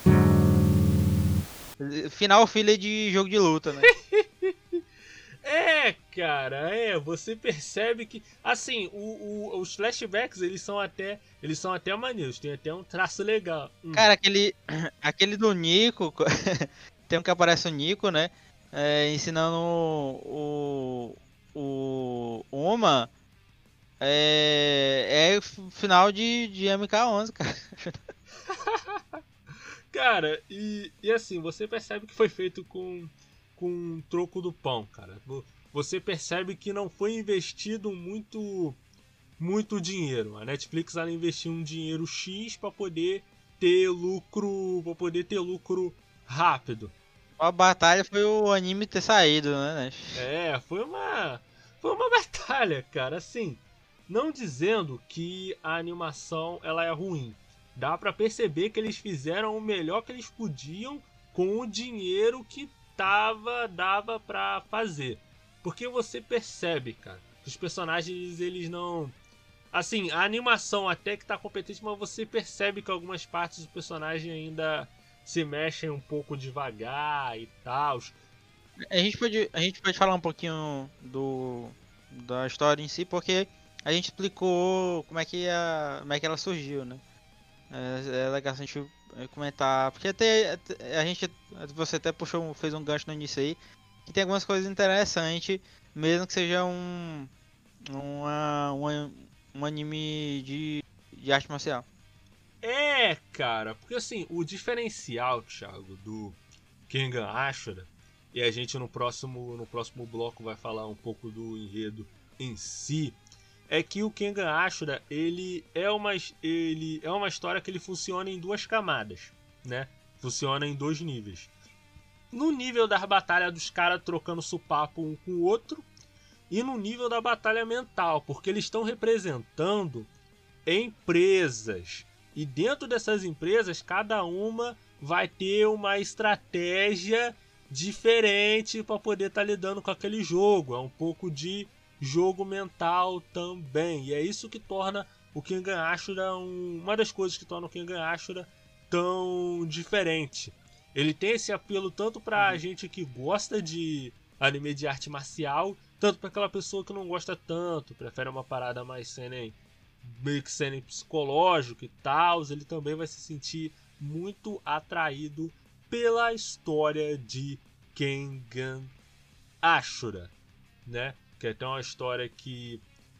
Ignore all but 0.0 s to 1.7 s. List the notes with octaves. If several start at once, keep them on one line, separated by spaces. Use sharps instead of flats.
F2 G#2 D3 F#3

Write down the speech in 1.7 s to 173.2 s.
Final filha de jogo de luta, né? É, cara, é, você percebe que assim, o, o- os flashbacks, eles são até, eles são até maneiros, tem até um traço legal. Hum, Cara, aquele. Aquele do Nico. tem um que aparece o Nico, né? é, ensinando o. O. Uma. É. É final de, de MK11, cara. Cara, e, e assim, você percebe que foi feito com com um troco do pão, cara. Vo- Você percebe que não foi investido muito muito dinheiro. A Netflix ela investiu um dinheiro X para poder ter lucro, para poder ter lucro rápido. A batalha foi o anime ter saído, né? É, foi uma foi uma batalha, cara, assim, não dizendo que a animação ela é ruim. Dá pra perceber que eles fizeram o melhor que eles podiam com o dinheiro que tava dava pra fazer. Porque você percebe, cara, que os personagens eles não assim, a animação até que tá competente, mas você percebe que algumas partes do personagem ainda se mexem um pouco devagar e tal. A gente pode, a gente pode falar um pouquinho do da história em si, porque a gente explicou como é que a, como é que ela surgiu, né? É, é legal a gente é, comentar, porque até a gente, você até puxou, fez um gancho no início aí, que tem algumas coisas interessantes, mesmo que seja um uma, uma- um anime de, de arte marcial. É, cara, porque assim, o diferencial, Thiago, do Kengan Ashura, e a gente no próximo, no próximo bloco vai falar um pouco do enredo em si, é que o Kengan Ashura, ele é uma, ele é uma história que ele funciona em duas camadas, né? Funciona em dois níveis. No nível das batalhas dos caras trocando supapo um com o outro, e no nível da batalha mental, porque eles estão representando empresas. E dentro dessas empresas, cada uma vai ter uma estratégia diferente para poder estar lidando com aquele jogo. É um pouco de jogo mental também. E é isso que torna o Kengan Ashura um, uma das coisas que torna o Kengan Ashura tão diferente. Ele tem esse apelo tanto pra gente que gosta de anime de arte marcial, tanto pra aquela pessoa que não gosta tanto, prefere uma parada mais seinen, meio que seinen psicológico e tal, ele também vai se sentir muito atraído pela história de Kengan Ashura, né? Que é até uma história que